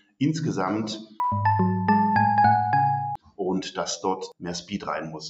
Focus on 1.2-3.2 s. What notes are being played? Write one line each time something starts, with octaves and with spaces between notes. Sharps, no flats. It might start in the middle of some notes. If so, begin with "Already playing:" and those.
Already playing: B5
G#2
A5
F#3
G#3 A5
A2 G#5
G#5
A2 F#5
C#3 G#5